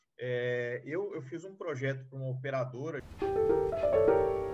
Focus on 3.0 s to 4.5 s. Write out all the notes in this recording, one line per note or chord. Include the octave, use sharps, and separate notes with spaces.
G4
A4
G4 A#4
E5
D5
A4 C#5
G4 A#4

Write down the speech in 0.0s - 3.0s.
É, eu, eu fiz um projeto para uma operadora